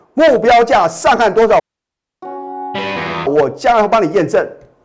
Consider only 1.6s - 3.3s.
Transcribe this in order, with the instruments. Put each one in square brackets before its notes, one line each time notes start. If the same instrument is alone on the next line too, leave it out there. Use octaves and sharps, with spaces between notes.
[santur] C#4 F#4
[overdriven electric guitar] G3 B4
[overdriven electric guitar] E2 [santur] F4